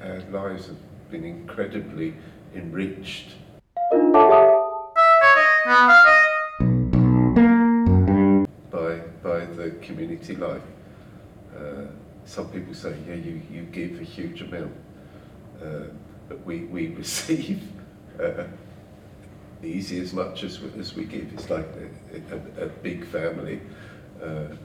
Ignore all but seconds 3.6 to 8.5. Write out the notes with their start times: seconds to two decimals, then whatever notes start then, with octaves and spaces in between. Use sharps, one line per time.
3.77 F5
3.91 D4 D#4 F4 A#4 D#5
4.14 A4 C#5 E5 F#5 A5 D6
4.28 G4 G#4 C#5 E5 A5 D#6
4.49 A5
4.97 E5
5.22 C#5
5.36 D#5
5.68 B3
5.88 F5
6.05 D#5
6.60 B1
6.93 B1
7.36 A#3
7.86 F#2
8.08 G2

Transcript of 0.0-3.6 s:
our lives have been incredibly enriched